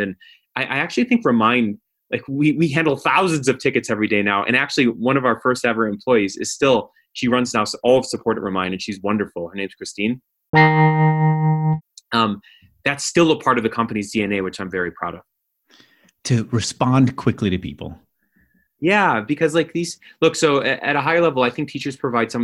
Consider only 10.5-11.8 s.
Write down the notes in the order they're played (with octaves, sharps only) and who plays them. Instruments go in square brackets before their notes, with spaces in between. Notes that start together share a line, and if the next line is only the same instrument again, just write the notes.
[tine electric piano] D#3 G5 A#5 A#6 C7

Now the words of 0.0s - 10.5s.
And I, I, actually think for Remind, like we we handle thousands of tickets every day now. And actually, one of our first ever employees is still she runs now all of support at Remind, and she's wonderful. Her name's Christine.